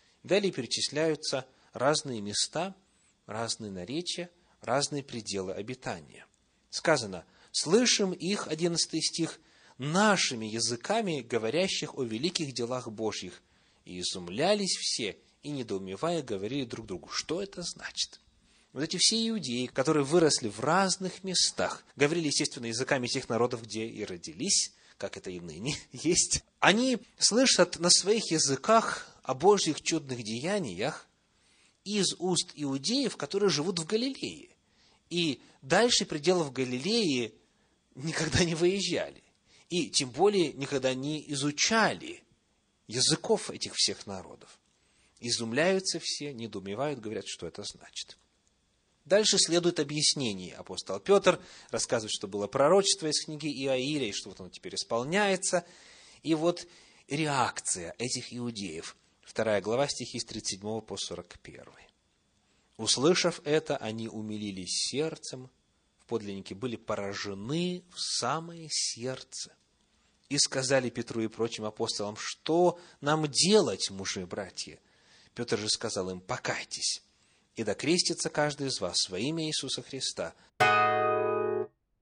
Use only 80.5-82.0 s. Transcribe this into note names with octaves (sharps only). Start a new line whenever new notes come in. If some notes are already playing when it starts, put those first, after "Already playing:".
A2 F#4 G#4 D#5